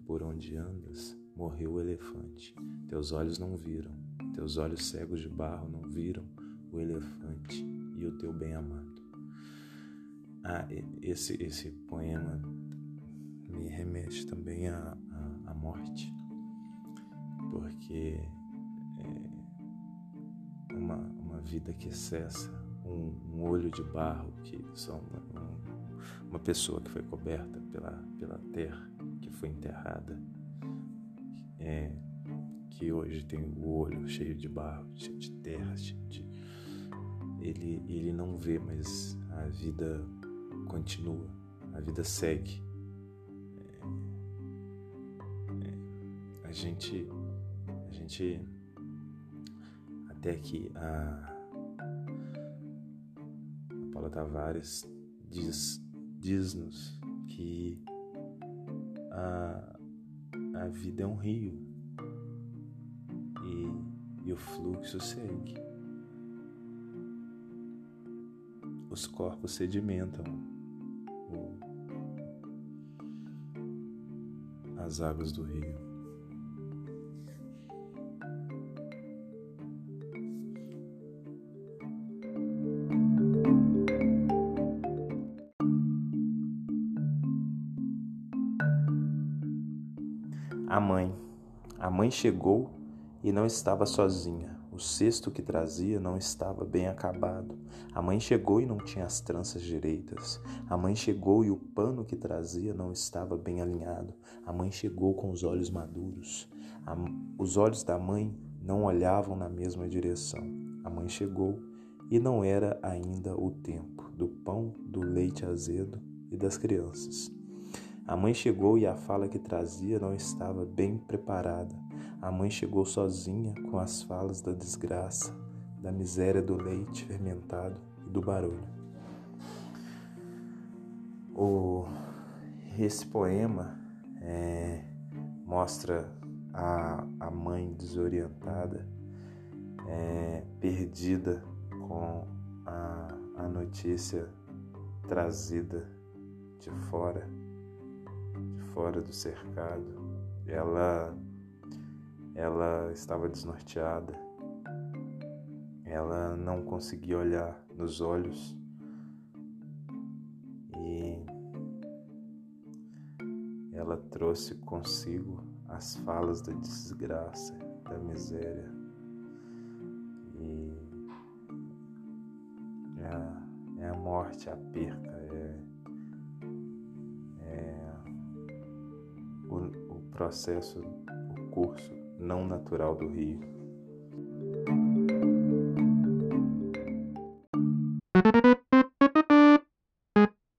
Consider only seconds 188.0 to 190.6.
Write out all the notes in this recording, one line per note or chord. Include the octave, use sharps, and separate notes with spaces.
F#3
A3
A#3
B3
C4
C#4
D#4
D4
G#3